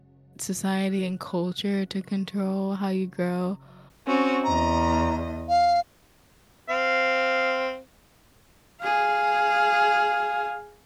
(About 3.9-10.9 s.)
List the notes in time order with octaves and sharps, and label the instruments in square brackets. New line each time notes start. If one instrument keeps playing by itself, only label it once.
[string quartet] C4 C#4 F#4
[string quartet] E2 D#5 [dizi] A#5
[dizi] F5
[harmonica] C4 F5
[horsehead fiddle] G#4 F5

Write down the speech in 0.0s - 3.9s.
society and culture to control how you grow